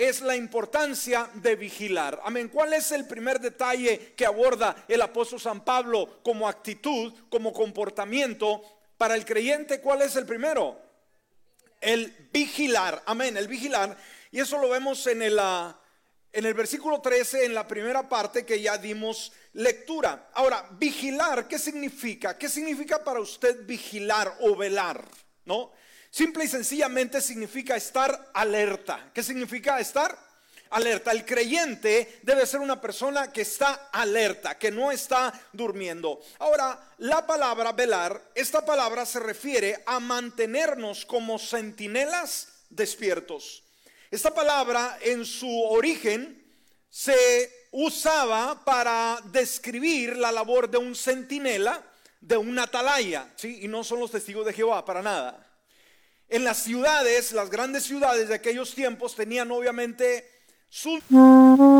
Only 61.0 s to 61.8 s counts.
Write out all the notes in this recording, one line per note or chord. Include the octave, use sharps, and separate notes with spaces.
C4
C#4